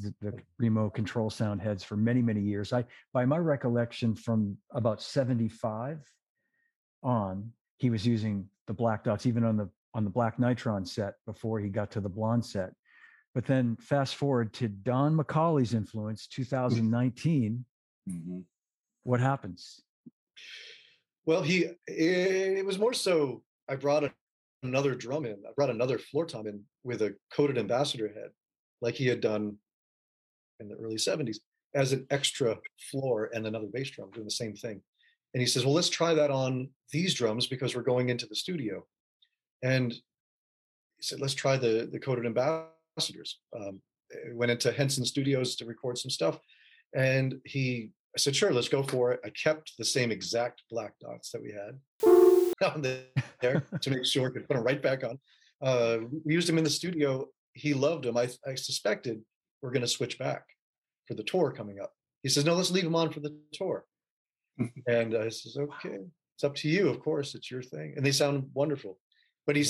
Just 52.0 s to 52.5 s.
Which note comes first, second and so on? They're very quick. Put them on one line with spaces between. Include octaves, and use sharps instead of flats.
A4 F4 F#4